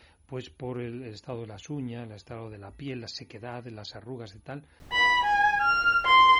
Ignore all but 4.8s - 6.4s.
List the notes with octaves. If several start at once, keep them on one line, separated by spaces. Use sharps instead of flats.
B5
G#5
F6
C6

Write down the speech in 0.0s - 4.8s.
pues por el, estado de las uñas, el estado de la piel, la sequedad, las arrugas y tal,